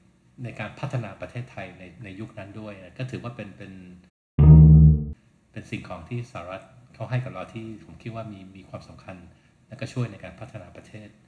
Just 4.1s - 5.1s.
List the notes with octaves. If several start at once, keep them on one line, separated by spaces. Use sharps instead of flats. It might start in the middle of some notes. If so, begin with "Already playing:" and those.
D2 D#3